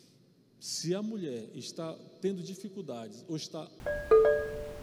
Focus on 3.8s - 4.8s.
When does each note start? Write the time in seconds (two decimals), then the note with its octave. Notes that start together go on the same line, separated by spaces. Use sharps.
3.86 D5
4.11 A4
4.25 D5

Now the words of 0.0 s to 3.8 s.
Se a mulher está tendo dificuldades ou está